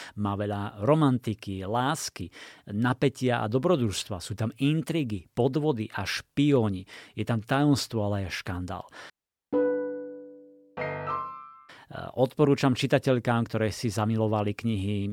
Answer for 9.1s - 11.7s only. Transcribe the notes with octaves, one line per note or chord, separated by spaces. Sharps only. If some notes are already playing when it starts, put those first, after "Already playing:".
D4 B4
G1 D#5 C7
C6 D6 E6